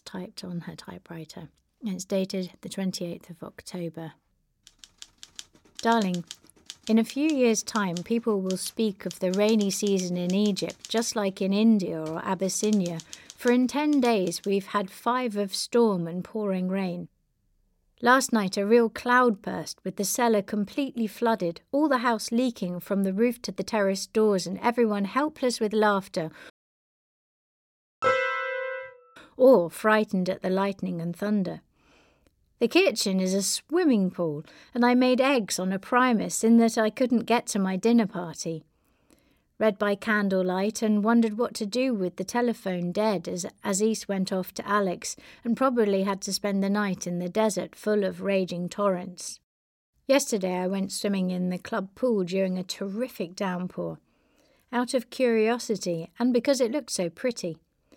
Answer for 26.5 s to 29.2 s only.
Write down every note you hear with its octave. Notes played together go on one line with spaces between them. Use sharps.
B4 C5 E6